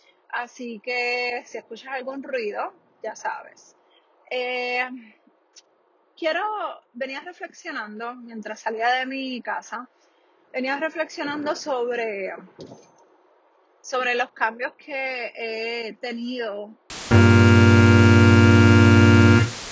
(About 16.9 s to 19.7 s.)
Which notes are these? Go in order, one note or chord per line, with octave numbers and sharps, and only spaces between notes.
G2 A#2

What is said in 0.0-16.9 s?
así que si escuchas algún ruido, ya sabes. Eh, quiero, venía reflexionando mientras salía de mi casa, venía reflexionando sobre, sobre los cambios que he tenido